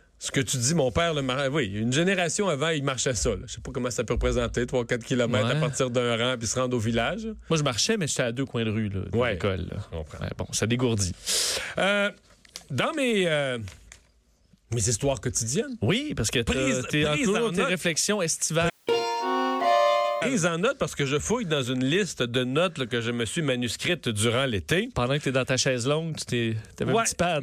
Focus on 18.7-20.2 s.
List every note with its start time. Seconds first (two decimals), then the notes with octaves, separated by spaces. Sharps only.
18.89 F4 A#4 F5
19.21 C4 F#4
19.61 D5 D#5 F5 C6